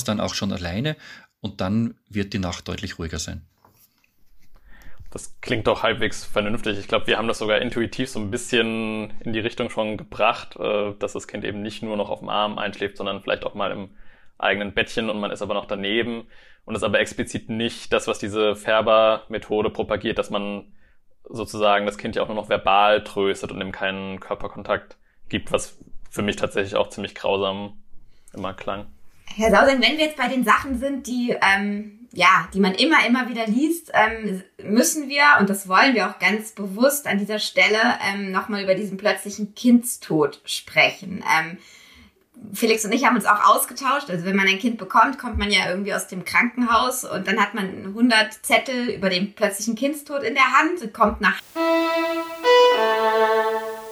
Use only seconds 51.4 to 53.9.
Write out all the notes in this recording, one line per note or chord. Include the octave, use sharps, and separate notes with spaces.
E4
B4
A3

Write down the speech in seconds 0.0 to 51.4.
dann auch schon alleine und dann wird die Nacht deutlich ruhiger sein. Das klingt doch halbwegs vernünftig. Ich glaube, wir haben das sogar intuitiv so ein bisschen in die Richtung schon gebracht, äh, dass das Kind eben nicht nur noch auf dem Arm einschläft, sondern vielleicht auch mal im eigenen Bettchen und man ist aber noch daneben und ist aber explizit nicht das, was diese Färber-Methode propagiert, dass man sozusagen das Kind ja auch nur noch verbal tröstet und ihm keinen Körperkontakt gibt, was für mich tatsächlich auch ziemlich grausam immer klang. Herr Sauseng, wenn wir jetzt bei den Sachen sind, die ähm, ja, die man immer, immer wieder liest, ähm, müssen wir, und das wollen wir auch ganz bewusst an dieser Stelle, ähm, nochmal über diesen plötzlichen Kindstod sprechen. Ähm, Felix und ich haben uns auch ausgetauscht. Also wenn man ein Kind bekommt, kommt man ja irgendwie aus dem Krankenhaus und dann hat man 100 Zettel über den plötzlichen Kindstod in der Hand, kommt nach